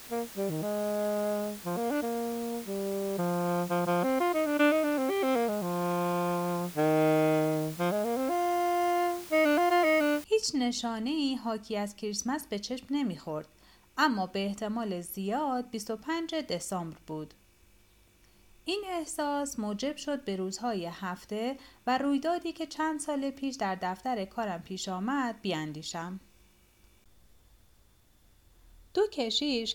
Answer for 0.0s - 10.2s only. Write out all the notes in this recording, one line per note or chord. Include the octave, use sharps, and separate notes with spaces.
A#3
G3
D#3
G#3
F3
A#3
D4
A#3
G3
F3
F3
F3
C4
F4
D#4
D4
D4
D#4
D4
C4
G4
C4
A#3
G#3
F3
D#3
F3
G#3
A#3
C4
F4
D#4
D4
F4
F4
D#4
D4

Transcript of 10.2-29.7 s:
هیچ نشانه ای حاکی از کریسمس به چشم نمی‌خورد اما به احتمال زیاد 25 دسامبر بود. این احساس موجب شد به روزهای هفته و رویدادی که چند سال پیش در دفتر کارم پیش آمد بیاندیشم. دو کشیش